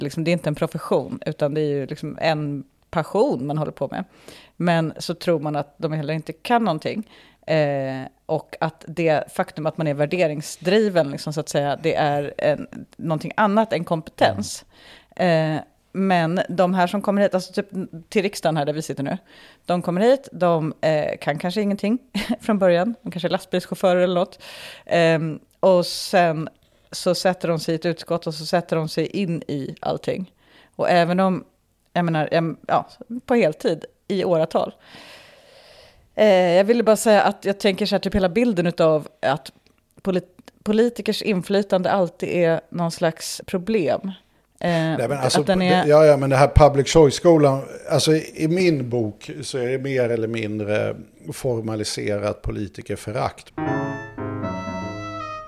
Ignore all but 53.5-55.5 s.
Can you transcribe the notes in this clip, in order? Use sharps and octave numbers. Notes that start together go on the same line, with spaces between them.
D#3
A2 C#3 A5
G#2 C3
F#2 E5
F#2
G#2
D#5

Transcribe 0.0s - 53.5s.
liksom, det är inte en profession, utan det är ju liksom en passion man håller på med. Men så tror man att de heller inte kan någonting. Eh, och att det faktum att man är värderingsdriven, liksom, så att säga, det är en, någonting annat än kompetens. Eh, men de här som kommer hit, alltså typ till riksdagen här där vi sitter nu, de kommer hit, de eh, kan kanske ingenting från början, de kanske är lastbilschaufförer eller något. Eh, och sen så sätter de sig i ett utskott och så sätter de sig in i allting. Och även om, jag menar, ja, på heltid i åratal. Eh, jag ville bara säga att jag tänker så här, typ hela bilden av att polit politikers inflytande alltid är någon slags problem. Eh, Nej, men alltså, är, ja, ja, men det här public choice-skolan, alltså i, i min bok så är det mer eller mindre formaliserat politikerförakt,